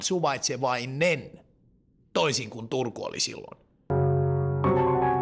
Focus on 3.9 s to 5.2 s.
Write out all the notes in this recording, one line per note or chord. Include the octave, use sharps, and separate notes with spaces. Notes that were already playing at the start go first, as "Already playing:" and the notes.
Already playing: F#2 C#3 F#3
C3 F#3 C#6
A5
C6
F#5
G#5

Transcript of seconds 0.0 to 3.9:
suvaitsevainen, toisin kuin Turku oli silloin.